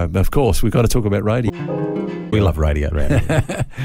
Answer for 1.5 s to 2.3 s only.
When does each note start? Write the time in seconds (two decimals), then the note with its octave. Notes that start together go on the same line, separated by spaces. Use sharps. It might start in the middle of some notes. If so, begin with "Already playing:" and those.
Already playing: F3
1.59 D3
1.68 C4 D#4 G#4 B4
1.78 D#3
1.96 F3 G3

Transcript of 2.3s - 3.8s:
We love radio. Radio,